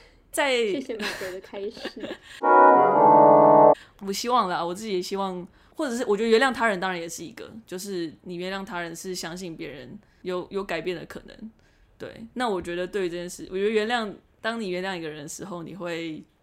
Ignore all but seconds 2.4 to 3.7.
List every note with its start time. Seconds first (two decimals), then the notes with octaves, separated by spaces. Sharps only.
2.43 B3 C#4 D#4 F#4 A#4 B4
2.75 C#3 F#3 G3 C#4 G#4
2.93 D3 E3 G#3 A3 D4 D#4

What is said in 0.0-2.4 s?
在谢谢马哥的开始，